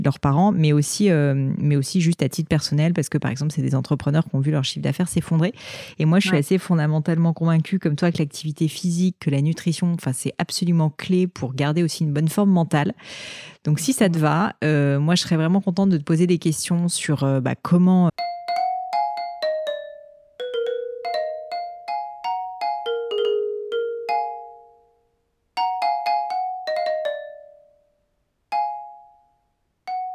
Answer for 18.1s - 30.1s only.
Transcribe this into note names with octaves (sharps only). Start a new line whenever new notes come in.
F5
F5
F#5
F5 G#5
F5
D#5
D5
B4
A#4
B4
F5
D#5
F5
F5 G#5
F#5 A#5
F5 G#5
A#4
G#4
A#4
G#4
A#4
F5 G#5
F#5 A#5
F5 G#5
F5 G#5
F#5
D#5
F5
D#5
D5
F5 G#5
F#5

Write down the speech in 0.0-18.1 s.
leurs parents, mais aussi, mais aussi juste à titre personnel, parce que, par exemple, c'est des entrepreneurs qui ont vu leur chiffre d'affaires s'effondrer. Et moi, je suis assez fondamentalement convaincue, comme toi, que l'activité physique, que la nutrition, enfin, c'est absolument clé pour garder aussi une bonne forme mentale. Donc, si ça te va, moi, je serais vraiment contente de te poser des questions sur euh, bah, comment